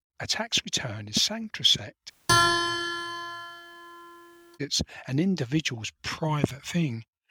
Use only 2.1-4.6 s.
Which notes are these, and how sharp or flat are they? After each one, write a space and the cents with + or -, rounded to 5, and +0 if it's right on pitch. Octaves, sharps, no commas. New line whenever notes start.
F4 -30 A5 +0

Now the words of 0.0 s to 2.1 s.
a tax return is sanctusect.